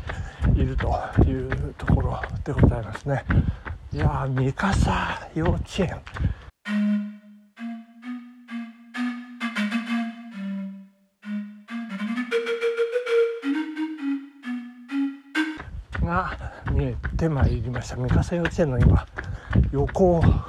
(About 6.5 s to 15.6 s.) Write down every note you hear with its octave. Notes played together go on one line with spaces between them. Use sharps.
G#3
A#3
B3
A#3
B3
A#3
G#3
A#3
A#3
G3
G#3
A#3
G3
G#3
A#3
B3
A#4
A#4
A#4
A#4
B4
A#4
C#4
D#4
D#4
C#4
B3
C#4
D#4